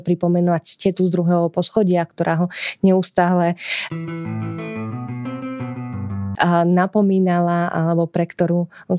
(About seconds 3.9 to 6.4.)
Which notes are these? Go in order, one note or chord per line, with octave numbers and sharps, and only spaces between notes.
E3
E3
A2
E3
A3
A2
B2
B2
C4
C4
B2
B2
G2
G2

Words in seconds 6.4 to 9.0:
napomínala, alebo pre ktorú...